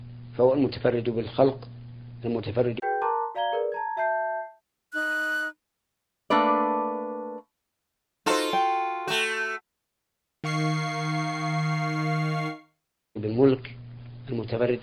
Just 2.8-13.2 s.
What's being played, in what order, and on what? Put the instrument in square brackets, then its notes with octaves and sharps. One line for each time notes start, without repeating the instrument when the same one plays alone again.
[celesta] F#4 G#4 B4 G5 G6
A#4 A5 A#5 C6 D6 F#6
F#4 D5 F5 A#5 G#6 G7
G#4 A#4 B4 D5
A5 A#5 G#6
F#4 E5 A5 G6 C7
[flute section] D#4 F#6
[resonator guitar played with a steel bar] A3 A#3 D4 B4 D5
[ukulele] D#4 C5 [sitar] F4 F#4 A4
[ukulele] G5
[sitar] A3 F#4
[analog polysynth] D#3 F5 C#6 C7